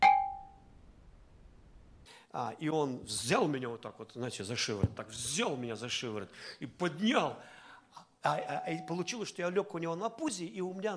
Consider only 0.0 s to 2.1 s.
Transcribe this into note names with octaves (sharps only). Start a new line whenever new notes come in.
G5 G#5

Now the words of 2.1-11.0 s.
а, и он взял меня вот так вот, знаете, за шиворот, так взял меня за шиворот и поднял. А, а, а, и получилось, что я лег у него на пузе, и у меня